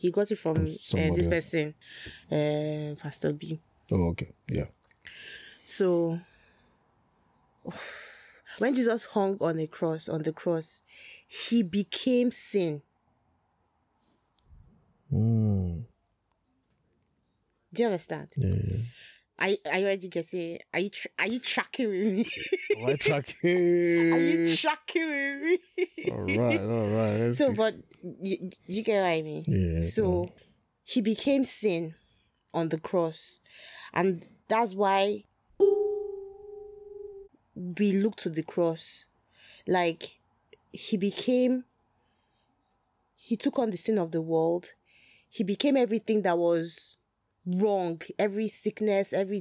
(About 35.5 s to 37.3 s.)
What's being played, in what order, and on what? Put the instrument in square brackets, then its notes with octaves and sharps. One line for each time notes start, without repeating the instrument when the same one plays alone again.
[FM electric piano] G4 G#4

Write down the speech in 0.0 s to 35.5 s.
He got it from uh, this person, uh, Pastor B. Oh, okay. Yeah. So, when Jesus hung on the cross, on the cross, he became sin. Do you understand? Yeah. I I already get it. Are you tr- are you tracking with me? Why tracking? are you tracking with me? all right, all right. Let's so, see. but you, you get what I mean? Yeah, So he became sin on the cross, and that's why